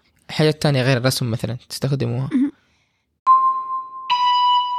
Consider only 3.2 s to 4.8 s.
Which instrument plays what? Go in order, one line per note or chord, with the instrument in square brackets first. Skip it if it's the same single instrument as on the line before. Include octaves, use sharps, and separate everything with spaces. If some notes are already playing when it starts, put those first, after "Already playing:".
[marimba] C6
[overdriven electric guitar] B5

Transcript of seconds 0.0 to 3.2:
الحاجات التانية غير الرسم مثلا تستخدموها؟